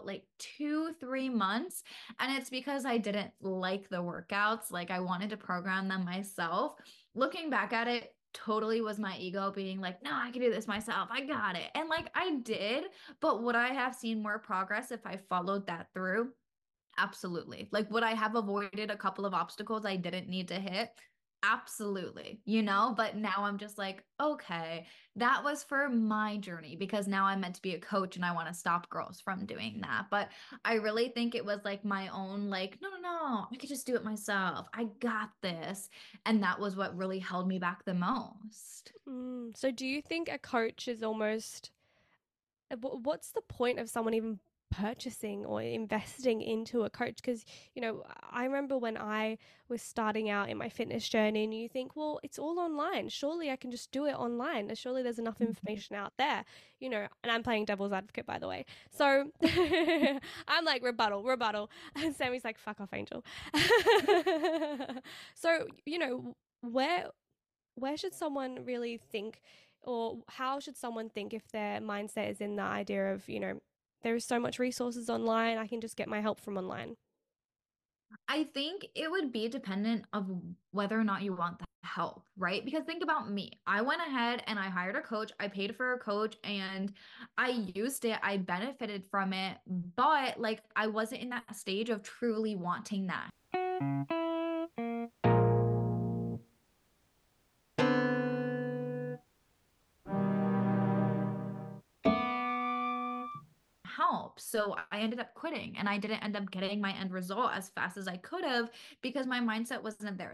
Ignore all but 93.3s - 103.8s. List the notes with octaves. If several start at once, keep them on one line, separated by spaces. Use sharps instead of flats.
F#4
C#3
E4
A#3
A#1 A#2 G#3 A#3 A#4 A#5
D3 B3 C4
B2 D#3 G3
F#2 A3 B3 D6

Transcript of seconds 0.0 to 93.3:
like two, three months. And it's because I didn't like the workouts. Like I wanted to program them myself. Looking back at it, totally was my ego being like, no, I can do this myself. I got it. And like I did. But would I have seen more progress if I followed that through? Absolutely. Like, would I have avoided a couple of obstacles I didn't need to hit? Absolutely, you know, but now I'm just like, okay, that was for my journey because now I'm meant to be a coach and I want to stop girls from doing that. But I really think it was like my own, like, no, no, no, I could just do it myself. I got this. And that was what really held me back the most. Mm, so, do you think a coach is almost what's the point of someone even purchasing or investing into a coach because you know i remember when i was starting out in my fitness journey and you think well it's all online. Surely i can just do it online. Surely there's enough mm-hmm. information out there you know and i'm playing devil's advocate by the way. So i'm like rebuttal rebuttal. And Sami's like fuck off angel. So you know where where should someone really think or how should someone think if their mindset is in the idea of you know there's so much resources online. I can just get my help from online. I think it would be dependent of whether or not you want the help, right? Because think about me. I went ahead and I hired a coach. I paid for a coach and I used it. I benefited from it, but like I wasn't in that stage of truly wanting that